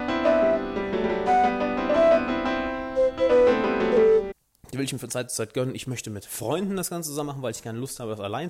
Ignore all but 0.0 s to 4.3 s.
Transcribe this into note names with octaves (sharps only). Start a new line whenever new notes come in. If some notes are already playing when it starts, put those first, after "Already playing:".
Already playing: B3 D4
C4 E4
B3 D4 E5
G3
G3
F#3 A3
G3
F#3 A3
G3 B3 F#5
G3 B3
B3 D4
C4 E4
D4
C4 E4 E5
B3 D4
C4 E4
C4 E4
C5
E4 C5
B3 D4 B4
A3 C4
G3 B3
F#3 A3
B4
G3 A4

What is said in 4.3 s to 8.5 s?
die will ich mir von Zeit zu Zeit gönnen. Ich möchte mit Freunden das Ganze zusammen machen, weil ich keine Lust habe, das allein